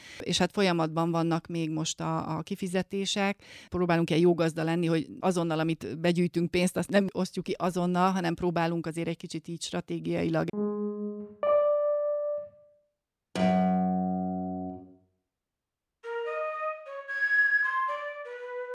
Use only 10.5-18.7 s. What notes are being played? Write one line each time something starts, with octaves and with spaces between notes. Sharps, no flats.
G#3
D5
F#2
A#4
D#5
C#5
G#6
C6
D5
B4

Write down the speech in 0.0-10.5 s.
és hát folyamatban vannak még most a, a kifizetések. Próbálunk egy jó gazda lenni, hogy azonnal, amit begyűjtünk pénzt, azt nem osztjuk ki azonnal, hanem próbálunk azért egy kicsit így stratégiailag